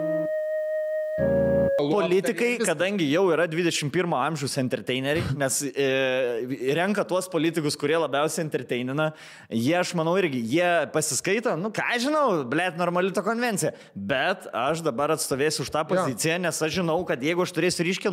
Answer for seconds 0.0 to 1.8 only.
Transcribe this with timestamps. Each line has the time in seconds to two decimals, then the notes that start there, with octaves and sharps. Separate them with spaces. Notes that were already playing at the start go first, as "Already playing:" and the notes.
Already playing: E3 D#4 D#5
1.18 E2 C#3 G3 A#3 C#5